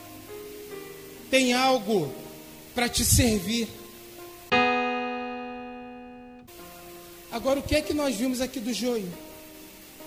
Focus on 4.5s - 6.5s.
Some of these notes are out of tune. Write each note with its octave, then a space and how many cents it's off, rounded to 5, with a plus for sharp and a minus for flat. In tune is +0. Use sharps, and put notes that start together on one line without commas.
B3 +0 G#4 +0 A#5 +0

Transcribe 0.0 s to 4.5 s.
tem algo para te servir.